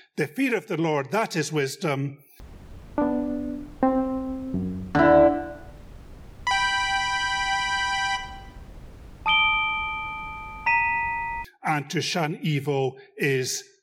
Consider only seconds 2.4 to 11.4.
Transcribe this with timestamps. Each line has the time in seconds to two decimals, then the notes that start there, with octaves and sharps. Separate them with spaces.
2.98 B3 D4
3.83 C4
4.54 F#2
4.95 D#2 D3 E4
6.47 G5 B5
9.26 A5 D#6 D7 G7
10.66 A#5 B6 D#7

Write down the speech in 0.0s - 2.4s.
The fear of the Lord, that is wisdom.